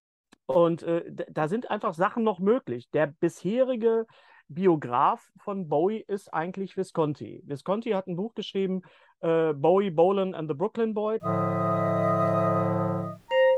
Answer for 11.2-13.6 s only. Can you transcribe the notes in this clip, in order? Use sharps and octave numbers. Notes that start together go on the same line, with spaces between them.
A2 D3 F3 D#5 E5 D#6
C5 A#5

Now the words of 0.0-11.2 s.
Und äh, da sind einfach Sachen noch möglich. Der bisherige Biograf von Bowie ist eigentlich Visconti. Visconti hat ein Buch geschrieben, äh, Bowie, Bolan and the Brooklyn Boy.